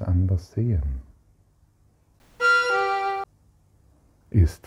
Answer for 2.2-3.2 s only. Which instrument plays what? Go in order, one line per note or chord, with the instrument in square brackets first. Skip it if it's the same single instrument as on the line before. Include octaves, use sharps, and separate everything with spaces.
[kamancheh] B4 F6
G4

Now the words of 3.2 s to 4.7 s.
ist